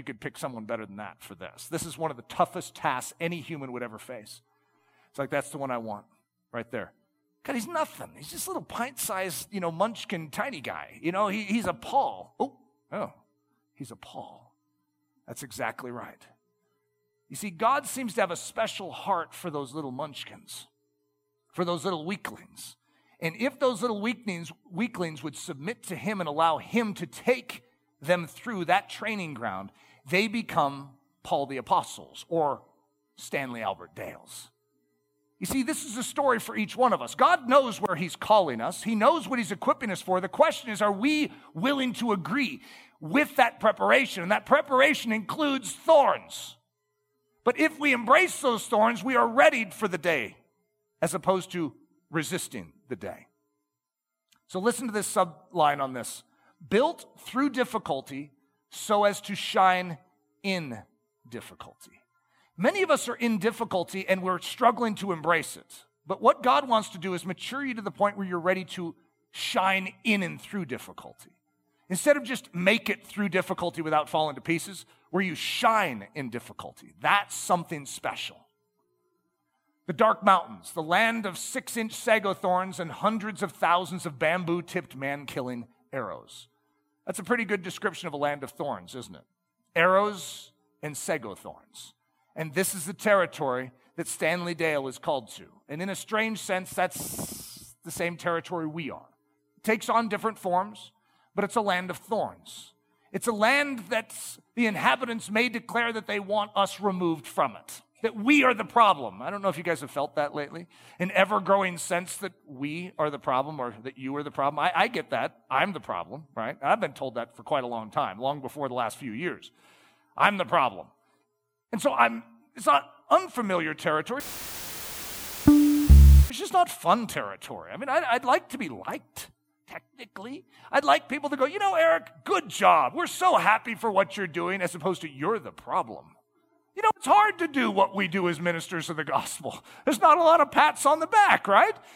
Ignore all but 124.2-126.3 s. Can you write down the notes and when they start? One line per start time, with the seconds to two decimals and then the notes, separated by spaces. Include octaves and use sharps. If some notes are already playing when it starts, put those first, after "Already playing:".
125.47 D4
125.89 C#2